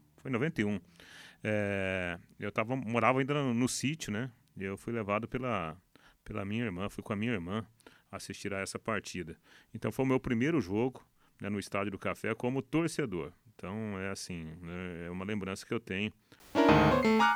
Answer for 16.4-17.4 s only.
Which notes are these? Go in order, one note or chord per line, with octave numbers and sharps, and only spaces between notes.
C#4 D4 E4 A#4
D2 G#2 D#3 D#5 A5 D#7
B3 C5 C#5
A3 C7
G#5 A#5 D6 F6 F#6 C#7